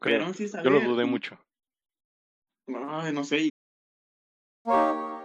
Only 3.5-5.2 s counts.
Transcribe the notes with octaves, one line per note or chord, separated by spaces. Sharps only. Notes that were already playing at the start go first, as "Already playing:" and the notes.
A#3 D#4 G4 C#5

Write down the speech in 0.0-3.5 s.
creo. pero sí Yo lo dudé mucho. Ay, no sé, y